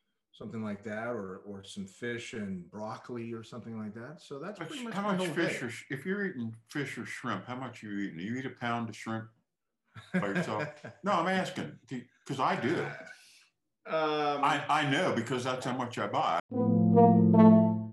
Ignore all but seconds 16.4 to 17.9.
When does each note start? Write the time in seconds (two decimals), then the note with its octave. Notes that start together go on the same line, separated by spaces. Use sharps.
16.52 A2 F3 B3
16.94 A#3
17.34 A3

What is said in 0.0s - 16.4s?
something like that, or or some fish and broccoli or something like that. So that's How pretty much, how much fish day. or if you're eating fish or shrimp, how much are you eating? Do you eat a pound of shrimp by yourself? no, I'm asking because I do. um, I, I know because that's how much I buy.